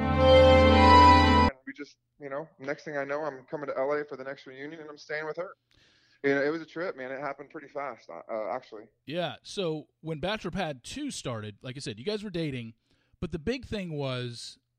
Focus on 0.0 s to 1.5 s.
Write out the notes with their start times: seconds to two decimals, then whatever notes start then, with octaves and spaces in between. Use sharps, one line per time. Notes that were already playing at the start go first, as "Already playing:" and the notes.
Already playing: E2 D3 A3 C4
0.17 C5 C6
0.72 B4 B5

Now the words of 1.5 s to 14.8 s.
and we just you know next thing I know I'm coming to LA for the next reunion and I'm staying with her. You know, it was a trip, man. It happened pretty fast, uh, actually. Yeah. So when Bachelor Pad two started, like I said, you guys were dating, but the big thing was,